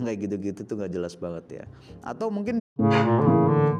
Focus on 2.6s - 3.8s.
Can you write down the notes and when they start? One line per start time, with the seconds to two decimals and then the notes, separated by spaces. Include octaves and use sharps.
2.79 A2 C#3
3.03 A#2
3.20 D3
3.26 C#3 E3 A#3 E4
3.49 D3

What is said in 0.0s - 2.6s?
yang kayak gitu-gitu tuh gak jelas banget ya. Atau mungkin